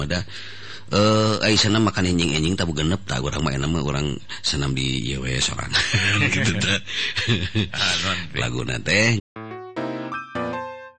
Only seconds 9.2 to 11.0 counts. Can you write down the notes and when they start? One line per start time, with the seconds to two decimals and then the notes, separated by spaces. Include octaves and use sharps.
9.36 A2
9.51 F#4
9.76 C3 A#3 C4 D#4 E4
10.12 D6 E6 G6 D#7
10.35 F2 A#2 B3 D5
10.53 C5 A5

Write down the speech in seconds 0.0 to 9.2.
mah eh sana makan enjing enjing tabu genep tak orang main nama orang senam di yewe sorang. Hmm. Gitu lagu nate